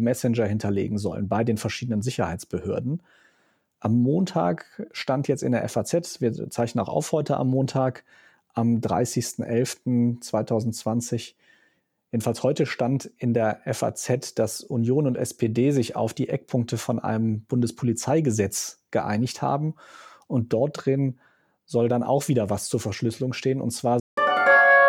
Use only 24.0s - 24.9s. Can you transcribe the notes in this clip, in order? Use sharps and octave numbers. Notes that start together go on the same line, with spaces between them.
D5
F#5
F5
C#5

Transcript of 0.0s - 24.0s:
Messenger hinterlegen sollen bei den verschiedenen Sicherheitsbehörden. Am Montag stand jetzt in der FAZ, wir zeichnen auch auf heute am Montag, am 30.11.2020, jedenfalls heute stand in der FAZ, dass Union und SPD sich auf die Eckpunkte von einem Bundespolizeigesetz geeinigt haben. Und dort drin soll dann auch wieder was zur Verschlüsselung stehen. Und zwar